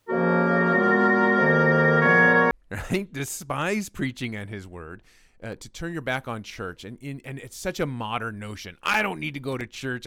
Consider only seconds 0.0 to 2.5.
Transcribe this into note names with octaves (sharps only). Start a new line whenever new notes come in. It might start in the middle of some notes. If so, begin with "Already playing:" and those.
F2 C#3 F3 A#3 F#4 A#4
A#2 G#3 B3
F2 D#3 A#3
A#2 F3 G#3 B3 A#4 C#5
A#4 C#5